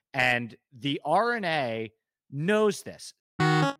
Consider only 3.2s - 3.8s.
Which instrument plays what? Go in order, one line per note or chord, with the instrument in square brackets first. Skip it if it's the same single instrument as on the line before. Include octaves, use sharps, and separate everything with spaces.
[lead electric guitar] D#3 [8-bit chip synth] F#4
[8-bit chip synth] C#4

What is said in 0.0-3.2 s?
And the R&A knows this.